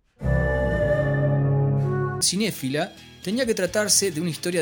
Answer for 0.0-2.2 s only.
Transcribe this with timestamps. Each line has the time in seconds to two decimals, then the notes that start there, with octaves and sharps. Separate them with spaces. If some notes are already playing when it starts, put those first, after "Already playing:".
0.21 C2 E3 B3 D5
0.75 G#1 C#3
1.79 F#4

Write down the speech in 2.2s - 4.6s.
cinéfila, tenía que tratarse de una historia